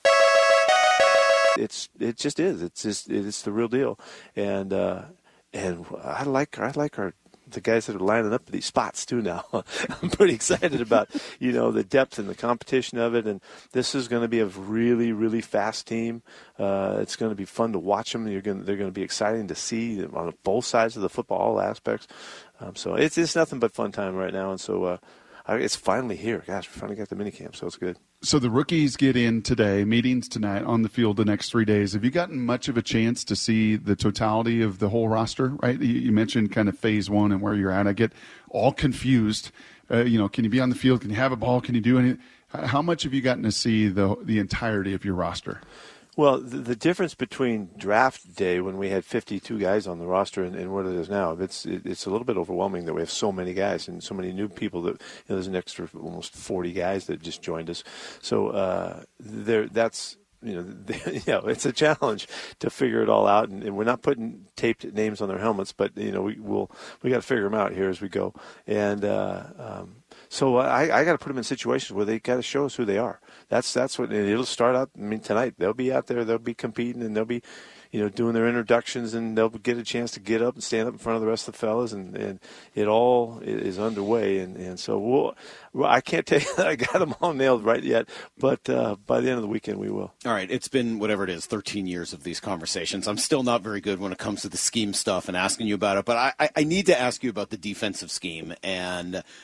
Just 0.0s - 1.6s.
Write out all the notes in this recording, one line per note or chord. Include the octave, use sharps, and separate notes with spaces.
C#5 E5
D#5 F#5
C#5 E5